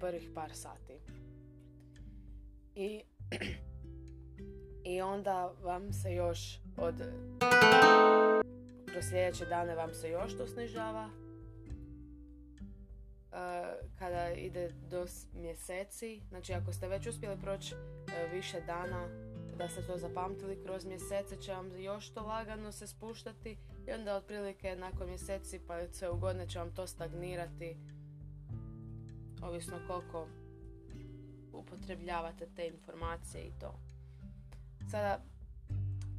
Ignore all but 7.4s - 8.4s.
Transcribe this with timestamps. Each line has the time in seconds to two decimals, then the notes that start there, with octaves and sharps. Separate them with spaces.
7.41 B3
7.51 B4
7.61 A3
7.72 C4
7.82 D#4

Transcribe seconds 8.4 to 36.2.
kroz sljedeće dane vam se još to snižava kada ide do mjeseci znači ako ste već uspjeli proći e, više dana da ste to zapamtili kroz mjesece će vam još to lagano se spuštati i onda otprilike nakon mjeseci pa sve u godine će vam to stagnirati ovisno koliko upotrebljavate te informacije i to. Sada